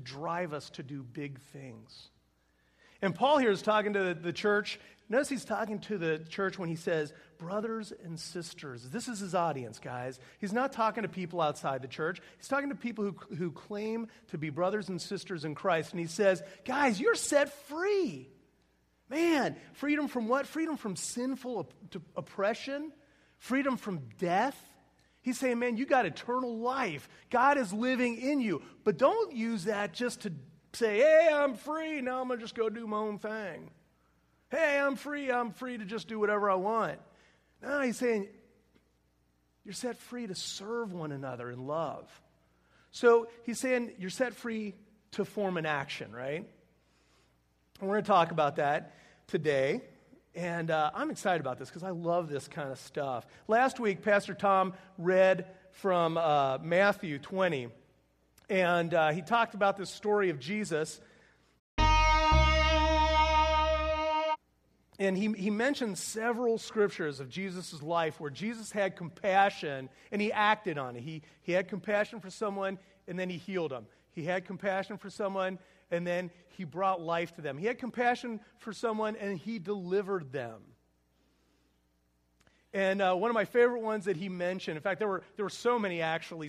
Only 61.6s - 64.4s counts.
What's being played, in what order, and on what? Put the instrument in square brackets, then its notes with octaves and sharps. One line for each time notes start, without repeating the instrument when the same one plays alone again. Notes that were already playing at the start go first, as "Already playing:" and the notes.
[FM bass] F#1 [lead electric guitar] D#4
[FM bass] C2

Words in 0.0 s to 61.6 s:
drive us to do big things. And Paul here is talking to the church. Notice he's talking to the church when he says, brothers and sisters. This is his audience, guys. He's not talking to people outside the church. He's talking to people who, who claim to be brothers and sisters in Christ. And he says, guys, you're set free. Man, freedom from what? Freedom from sinful op- oppression, freedom from death. He's saying, man, you got eternal life. God is living in you. But don't use that just to say, hey, I'm free. Now I'm going to just go do my own thing. Hey, I'm free. I'm free to just do whatever I want. No, he's saying, you're set free to serve one another in love. So he's saying you're set free to form an action, right? We're going to talk about that today. And uh, I'm excited about this because I love this kind of stuff. Last week, Pastor Tom read from uh, Matthew 20, and uh, he talked about this story of Jesus.